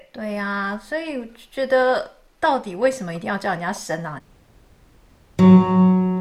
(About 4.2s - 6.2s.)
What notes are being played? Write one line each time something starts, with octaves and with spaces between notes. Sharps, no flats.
F#3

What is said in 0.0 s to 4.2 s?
对呀、啊，所以觉得到底为什么一定要叫人家生啊？